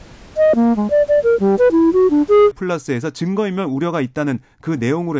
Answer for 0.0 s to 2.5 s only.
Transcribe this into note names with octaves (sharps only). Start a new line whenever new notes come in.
D#5
A#3
G#3
D5
D5
A#4
G3
B4
E4
F#4
D4
G#4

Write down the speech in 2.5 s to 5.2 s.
플러스해서 증거인멸 우려가 있다는 그 내용으로